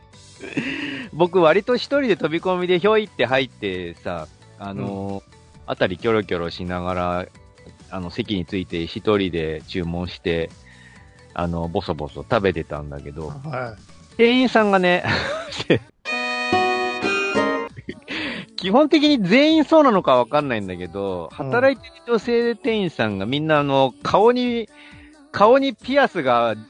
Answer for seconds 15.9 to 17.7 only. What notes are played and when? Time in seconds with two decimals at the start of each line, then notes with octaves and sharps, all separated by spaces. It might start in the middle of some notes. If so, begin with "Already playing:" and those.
16.05 B3 D#5
16.52 F#4
17.02 D#4 G4 G5 D#6 F6
17.35 C#4 A#4 D#5 C6